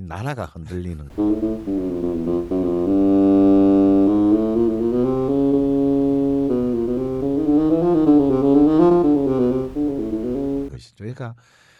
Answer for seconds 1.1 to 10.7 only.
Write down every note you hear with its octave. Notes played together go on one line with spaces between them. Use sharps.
G#2
A2
A2
G2
F#2
F2
F2
E2
F2
F#2
F2
G2
G#2
A2
A#2
A2
A#2
B2
C3
C#3
C#3
B2
A#2
B2
C3
C#3
D#3
D3
D#3
E3
F3
D#3
D3
C#3
C3
C#3
D3
D#3
F3
F3
D3
C#3
C3
B2
C3
D3
C#3
A2
A2
B2
C#3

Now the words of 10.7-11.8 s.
것이죠. 그러니까